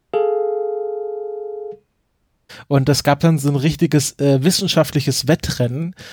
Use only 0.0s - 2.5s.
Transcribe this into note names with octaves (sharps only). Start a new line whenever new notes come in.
G#4 A4 F5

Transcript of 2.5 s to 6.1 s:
Und das gab dann so ein richtiges äh, wissenschaftliches Wettrennen.